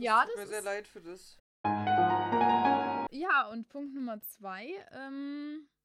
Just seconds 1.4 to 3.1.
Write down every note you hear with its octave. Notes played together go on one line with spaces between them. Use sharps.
G#2 G#5
F#5
F3
A#5
A#3 A#5
G#5
A#5
C#4 G#5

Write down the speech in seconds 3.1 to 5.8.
ja, und Punkt Nummer 2, ähm,